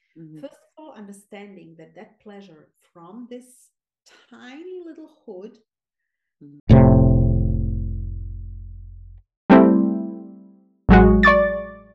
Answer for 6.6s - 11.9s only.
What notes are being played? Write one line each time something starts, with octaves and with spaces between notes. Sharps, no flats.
F1 A2 C3
G3 A3 C4 E4
A1 F#3 G#3 F#4
D5 C#6 D6 A6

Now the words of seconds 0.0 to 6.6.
Mm-hmm. First of all, understanding that that pleasure from this tiny little hood mm-hmm.